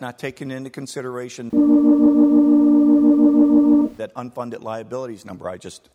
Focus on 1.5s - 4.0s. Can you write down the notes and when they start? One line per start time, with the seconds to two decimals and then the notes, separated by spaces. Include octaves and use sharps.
1.53 A#3 D4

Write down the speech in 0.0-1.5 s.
not taking into consideration